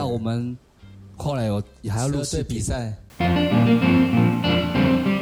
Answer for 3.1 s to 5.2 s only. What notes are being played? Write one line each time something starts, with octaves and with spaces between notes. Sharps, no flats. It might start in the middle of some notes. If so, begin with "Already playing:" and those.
F2 F3 F4
D4
A#2 G3
A#3
G2 F3 C4
A#2 F3
F2 F3 D4
F2 D3 G3 C4
G3